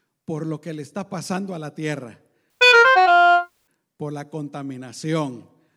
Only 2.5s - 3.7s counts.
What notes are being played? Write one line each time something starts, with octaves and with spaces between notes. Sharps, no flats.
B4
A#4
C5
F#4
F4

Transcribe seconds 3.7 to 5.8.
Por la contaminación,